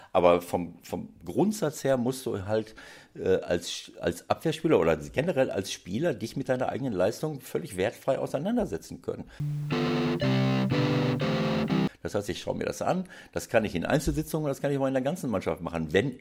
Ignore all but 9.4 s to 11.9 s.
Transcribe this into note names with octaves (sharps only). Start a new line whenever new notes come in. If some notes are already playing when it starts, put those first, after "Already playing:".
Already playing: D3
E3 B3 F4 A4
C3 G3 C4 G4 D5
B2 D3 B3 D4 G4 B4
E3 A3 C4 G4 C5
E3 G3 C4 G4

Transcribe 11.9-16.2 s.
Das heißt, ich schaue mir das an. Das kann ich in Einzelsitzungen, das kann ich auch in der ganzen Mannschaft machen, wenn